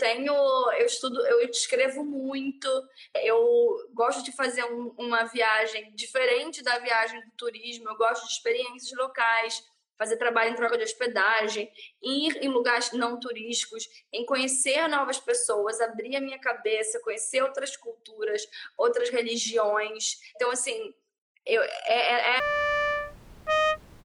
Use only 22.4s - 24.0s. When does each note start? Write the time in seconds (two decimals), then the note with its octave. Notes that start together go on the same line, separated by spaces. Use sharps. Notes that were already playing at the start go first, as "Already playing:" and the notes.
Already playing: D5
23.49 D#5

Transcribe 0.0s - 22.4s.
tenho, eu estudo, eu escrevo muito, eu gosto de fazer um, uma viagem diferente da viagem do turismo, eu gosto de experiências locais, fazer trabalho em troca de hospedagem, ir em lugares não turísticos, em conhecer novas pessoas, abrir a minha cabeça, conhecer outras culturas, outras religiões. Então, assim, eu, é, é, é